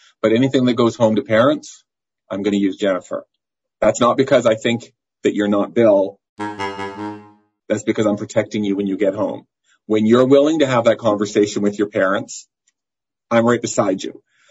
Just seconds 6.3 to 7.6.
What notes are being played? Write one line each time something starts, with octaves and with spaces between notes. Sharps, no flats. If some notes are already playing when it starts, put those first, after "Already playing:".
G#2
G2
G2
G#2